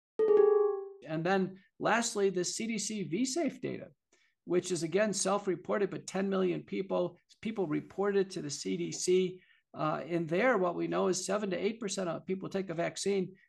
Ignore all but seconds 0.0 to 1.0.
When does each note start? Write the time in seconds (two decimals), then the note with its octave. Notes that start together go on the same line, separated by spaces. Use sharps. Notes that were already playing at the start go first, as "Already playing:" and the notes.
0.19 A4
0.28 G#4
0.37 G4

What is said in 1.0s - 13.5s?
And then lastly, the CDC VSafe data, which is again self reported, but 10 million people, people reported to the CDC. Uh, in there, what we know is 7 to 8% of people take the vaccine